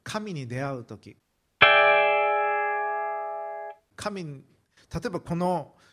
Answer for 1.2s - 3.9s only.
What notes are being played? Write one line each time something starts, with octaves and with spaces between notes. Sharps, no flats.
G#4 D5 E5 G5